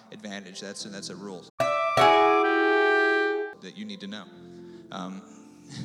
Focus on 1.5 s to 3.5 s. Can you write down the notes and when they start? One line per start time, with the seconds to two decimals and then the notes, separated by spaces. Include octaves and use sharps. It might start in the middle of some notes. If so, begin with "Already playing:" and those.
1.60 E5 D6
1.97 E4 F#4 G#4
2.44 G4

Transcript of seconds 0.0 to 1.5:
advantage. That's that's a rule